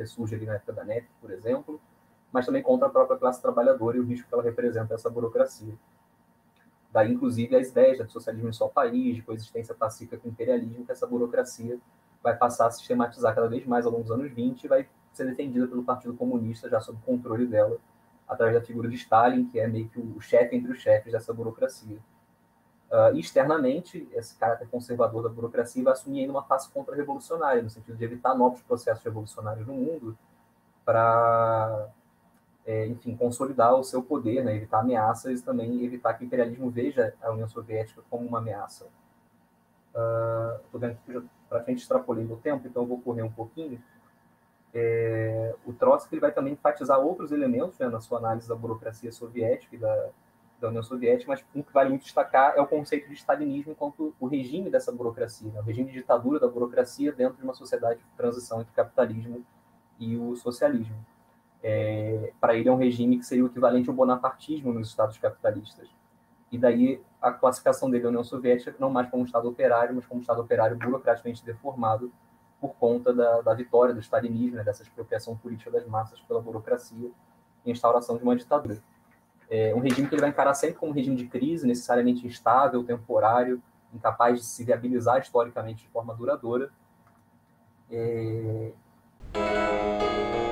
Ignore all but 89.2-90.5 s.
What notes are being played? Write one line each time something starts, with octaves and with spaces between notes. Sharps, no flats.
G#2 E4
F#4
E4
G#2
A#2 G#4
A#2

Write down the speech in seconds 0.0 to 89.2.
ressurgem ali na época da NEP, por exemplo, mas também contra a própria classe trabalhadora e o risco que ela representa essa burocracia. Daí, inclusive, as ideias de socialismo em só país, de coexistência pacífica com o imperialismo, que essa burocracia vai passar a sistematizar cada vez mais ao longo dos anos 20 e vai ser defendida pelo Partido Comunista já sob controle dela, através da figura de Stalin, que é meio que o chefe entre os chefes dessa burocracia. Uh, externamente, esse caráter conservador da burocracia vai assumir ainda uma face contra-revolucionária, no sentido de evitar novos processos revolucionários no mundo, para, é, enfim, consolidar o seu poder, né, evitar ameaças e também evitar que o imperialismo veja a União Soviética como uma ameaça. Estou uh, vendo que já praticamente extrapolei meu tempo, então vou correr um pouquinho. É, o Trotsky ele vai também enfatizar outros elementos né, na sua análise da burocracia soviética e da, da União Soviética, mas um que vale muito destacar é o conceito de stalinismo enquanto o regime dessa burocracia, né? o regime de ditadura da burocracia dentro de uma sociedade de transição entre o capitalismo e o socialismo. É, para ele é um regime que seria o equivalente ao bonapartismo nos estados capitalistas. E daí a classificação dele da União Soviética não mais como um estado operário, mas como um estado operário burocraticamente deformado por conta da, da vitória do stalinismo, né, dessa expropriação política das massas pela burocracia e instauração de uma ditadura. É um regime que ele vai encarar sempre como um regime de crise, necessariamente instável, temporário, incapaz de se viabilizar historicamente de forma duradoura, é,